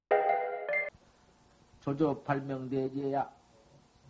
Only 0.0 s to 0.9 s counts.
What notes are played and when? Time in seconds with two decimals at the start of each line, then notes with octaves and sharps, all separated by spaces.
0.11 G#4 B4 D#5 F5 G5
0.29 F5
0.69 D5 C7